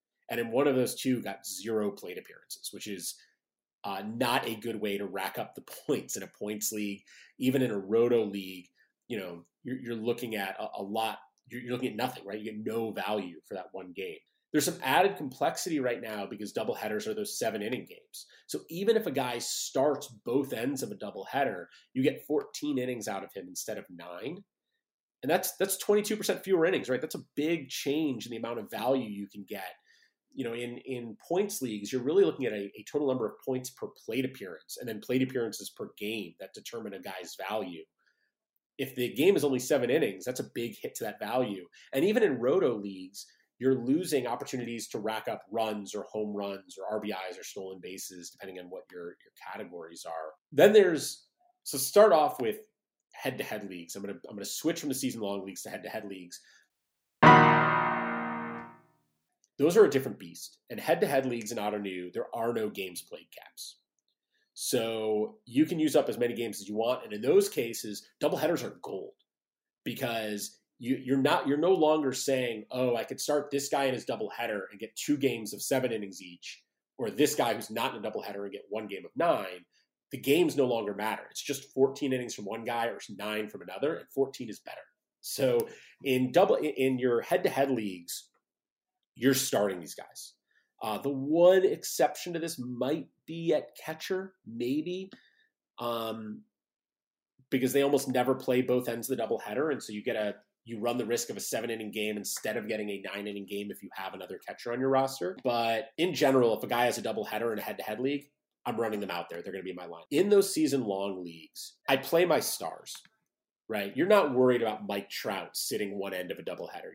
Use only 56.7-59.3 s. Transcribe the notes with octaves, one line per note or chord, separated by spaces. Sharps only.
A#1 D#3 F#4 B5